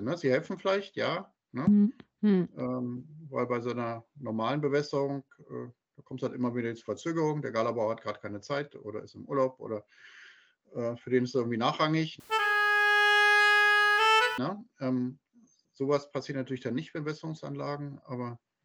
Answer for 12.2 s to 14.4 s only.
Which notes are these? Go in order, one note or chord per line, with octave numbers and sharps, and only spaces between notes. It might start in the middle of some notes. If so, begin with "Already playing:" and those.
A4
G#4
A4
B4